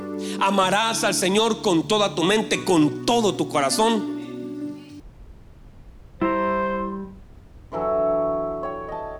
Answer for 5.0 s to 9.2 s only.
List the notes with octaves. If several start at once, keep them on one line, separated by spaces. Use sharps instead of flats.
G3 E4 C5 A#5 C6
D3 E3 F#3 A4
C#5 G5
D#5 A5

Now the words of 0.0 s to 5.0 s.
amarás al Señor con toda tu mente, con todo tu corazón.